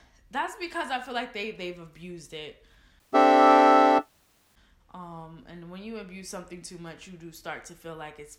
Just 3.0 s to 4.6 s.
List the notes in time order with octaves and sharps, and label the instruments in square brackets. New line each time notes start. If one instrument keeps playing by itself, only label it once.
[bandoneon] C4 D4 G4 A4 E5